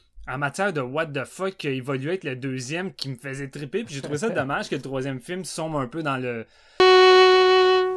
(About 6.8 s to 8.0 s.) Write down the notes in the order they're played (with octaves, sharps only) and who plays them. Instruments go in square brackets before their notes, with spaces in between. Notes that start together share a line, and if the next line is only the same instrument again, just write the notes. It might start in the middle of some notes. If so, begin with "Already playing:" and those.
Already playing: [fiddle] F#4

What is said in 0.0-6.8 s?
en matière de what the fuck qui a évolué avec le deuxième qui me faisait triper puis j'ai trouvé ça dommage que le troisième film sombre un peu dans le